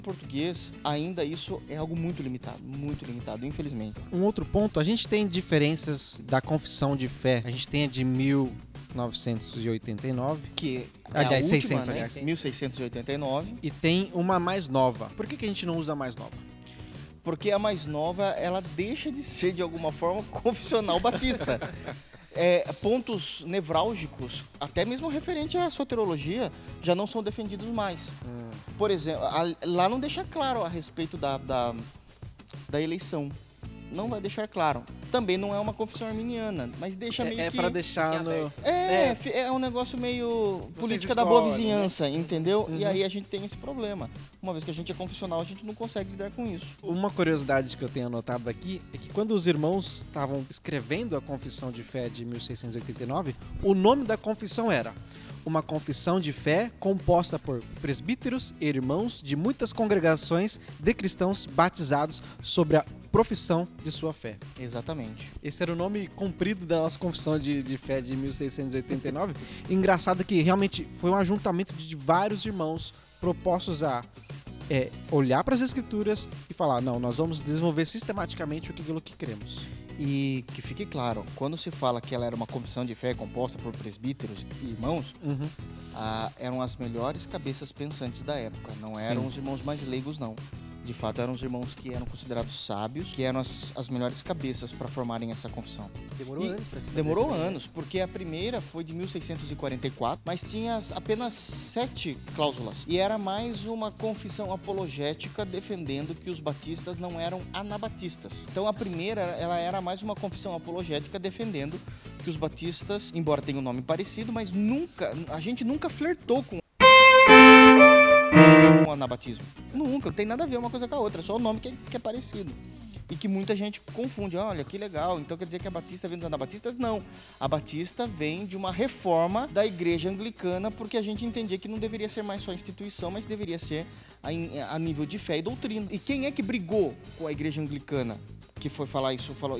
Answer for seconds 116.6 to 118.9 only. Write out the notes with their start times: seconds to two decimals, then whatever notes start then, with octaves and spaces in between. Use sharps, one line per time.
116.81 C5
117.27 C4 A4
117.78 D5
118.33 D#3 E3